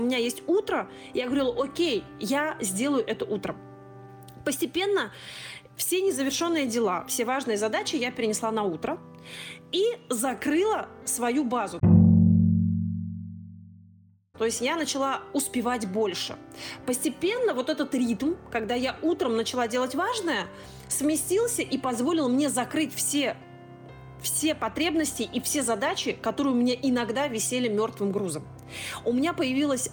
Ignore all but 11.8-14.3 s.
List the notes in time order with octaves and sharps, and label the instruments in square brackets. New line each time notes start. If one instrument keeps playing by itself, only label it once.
[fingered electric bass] G2 F3 A3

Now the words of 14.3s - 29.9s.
То есть я начала успевать больше. Постепенно вот этот ритм, когда я утром начала делать важное, сместился и позволил мне закрыть все все потребности и все задачи, которые у меня иногда висели мертвым грузом. У меня появилось